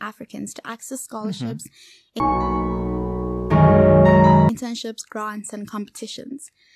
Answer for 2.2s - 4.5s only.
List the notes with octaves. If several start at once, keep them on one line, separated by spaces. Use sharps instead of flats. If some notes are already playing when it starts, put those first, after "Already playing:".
Already playing: B1 B2 A#3 D#4 G#5 C#6
B5
F#2 D#3 G#3 C#4
A#5
B5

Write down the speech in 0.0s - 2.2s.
Africans to access scholarships, mm-hmm.